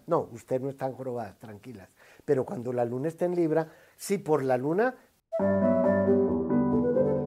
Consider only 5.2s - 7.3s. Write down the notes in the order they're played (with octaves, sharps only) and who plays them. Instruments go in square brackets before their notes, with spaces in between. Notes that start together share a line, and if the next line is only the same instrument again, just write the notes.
[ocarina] E5
[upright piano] G2 [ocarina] D5
[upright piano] F#3 B3 [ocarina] E5
[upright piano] G2 [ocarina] D5
[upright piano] F#3 B3 [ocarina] G4
[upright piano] E2
D3 G3 B3
[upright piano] E2 [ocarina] A4
[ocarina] B4
[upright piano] D3 G3 B3 [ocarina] C5
[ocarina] A4